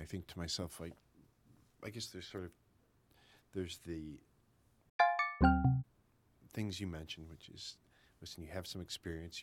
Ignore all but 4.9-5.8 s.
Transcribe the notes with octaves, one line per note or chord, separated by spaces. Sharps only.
F5 G#5 C6 A6 D7
D6 A6 C#7
D2 F#3 C4 G5 F6
C3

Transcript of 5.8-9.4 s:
things you mentioned, which is, listen, you have some experience.